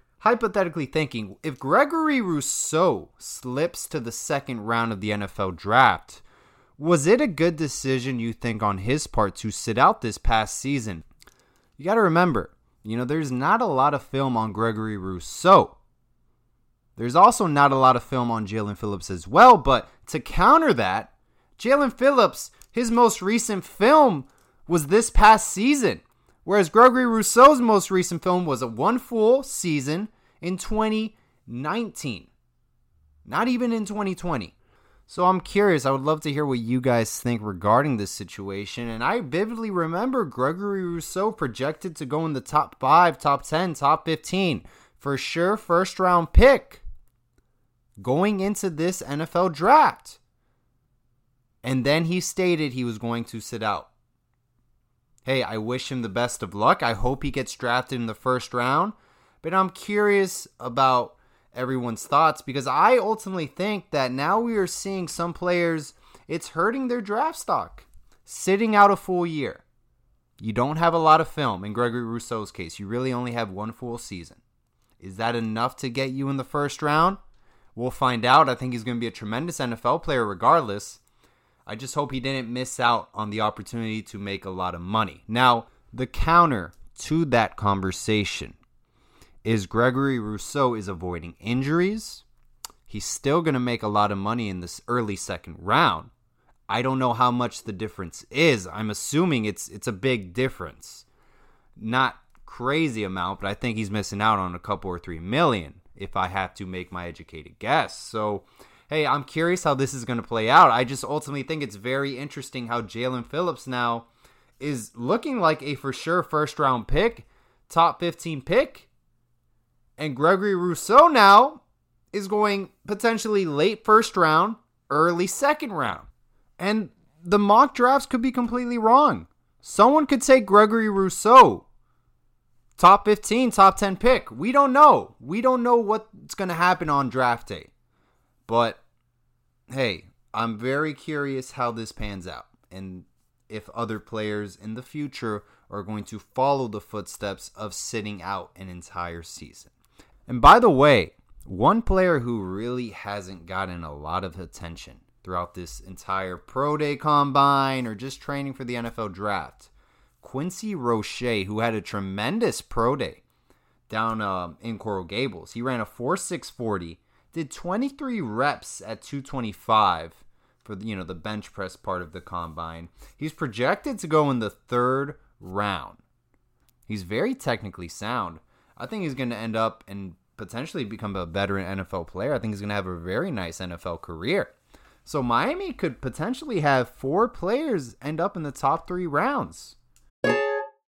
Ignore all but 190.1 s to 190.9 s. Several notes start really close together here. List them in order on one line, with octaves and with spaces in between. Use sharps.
C#5 G#4 A5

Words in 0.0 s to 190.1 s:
hypothetically thinking, if Gregory Rousseau slips to the second round of the NFL draft, was it a good decision, you think, on his part to sit out this past season? You got to remember, you know, there's not a lot of film on Gregory Rousseau. There's also not a lot of film on Jaelan Phillips as well, but to counter that, Jaelan Phillips, his most recent film was this past season, whereas Gregory Rousseau's most recent film was a one full season in 2019. Not even in 2020. So I'm curious. I would love to hear what you guys think regarding this situation. And I vividly remember Gregory Rousseau projected to go in the top 5, top 10, top 15. For sure, first round pick going into this NFL draft. And then he stated he was going to sit out. Hey, I wish him the best of luck. I hope he gets drafted in the first round. But I'm curious about everyone's thoughts because I ultimately think that now we are seeing some players, it's hurting their draft stock. Sitting out a full year. You don't have a lot of film in Gregory Rousseau's case. You really only have one full season. Is that enough to get you in the first round? We'll find out. I think he's going to be a tremendous NFL player regardless. I just hope he didn't miss out on the opportunity to make a lot of money. Now, the counter to that conversation is Gregory Rousseau is avoiding injuries. He's still going to make a lot of money in this early second round. I don't know how much the difference is. I'm assuming it's it's a big difference. Not crazy amount, but I think he's missing out on a couple or 3 million if I have to make my educated guess. So, hey, I'm curious how this is going to play out. I just ultimately think it's very interesting how Jaelan Phillips now is looking like a for sure first round pick, top 15 pick. And Gregory Rousseau now is going potentially late first round, early second round. And the mock drafts could be completely wrong. Someone could take Gregory Rousseau top 15, top 10 pick. We don't know. We don't know what's going to happen on draft day. But hey, I'm very curious how this pans out and if other players in the future are going to follow the footsteps of sitting out an entire season. And by the way, one player who really hasn't gotten a lot of attention throughout this entire pro day combine or just training for the NFL draft Quincy Roche, who had a tremendous pro day down uh, in Coral Gables. He ran a four 4.640, did 23 reps at 225 for the, you know the bench press part of the combine. He's projected to go in the third round. He's very technically sound. I think he's going to end up and potentially become a veteran NFL player. I think he's going to have a very nice NFL career. So Miami could potentially have four players end up in the top three rounds.